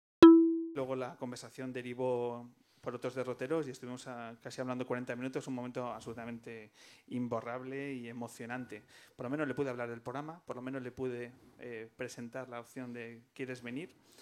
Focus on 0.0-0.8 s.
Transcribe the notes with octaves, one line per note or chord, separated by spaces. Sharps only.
E4